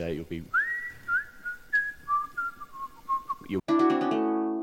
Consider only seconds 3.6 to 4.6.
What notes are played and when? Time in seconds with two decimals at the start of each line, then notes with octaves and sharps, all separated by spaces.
3.68 D4 E4
3.79 E4 F#4
3.90 C4 D4
4.01 B3 C#4
4.11 A3 B3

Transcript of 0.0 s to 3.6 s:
uh, you'll be. You'll